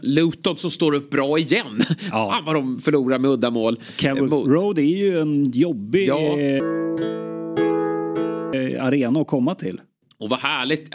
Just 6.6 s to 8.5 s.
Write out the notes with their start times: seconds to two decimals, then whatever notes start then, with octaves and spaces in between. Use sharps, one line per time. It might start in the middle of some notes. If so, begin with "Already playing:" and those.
Already playing: E3 A3 C#5
6.97 E3 A3
7.57 E3 A3 G#4
8.16 E3 A3